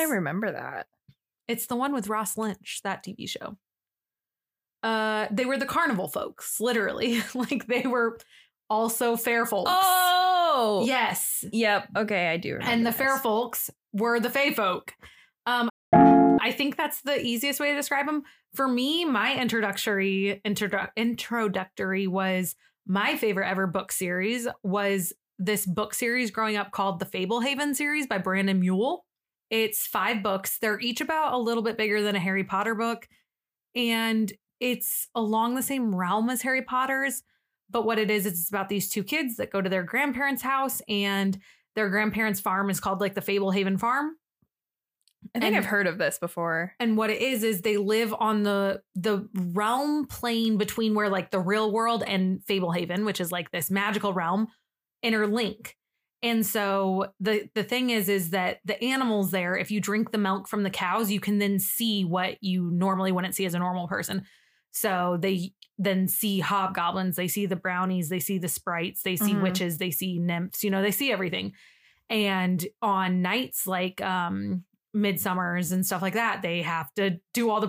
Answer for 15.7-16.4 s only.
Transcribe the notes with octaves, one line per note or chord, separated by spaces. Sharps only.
F3 A3 C#4 F5 G#5